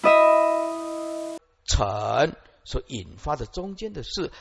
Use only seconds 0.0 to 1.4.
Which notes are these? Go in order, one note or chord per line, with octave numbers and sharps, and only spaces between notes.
E4 D#5 E5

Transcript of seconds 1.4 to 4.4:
尘所引发的中间的事。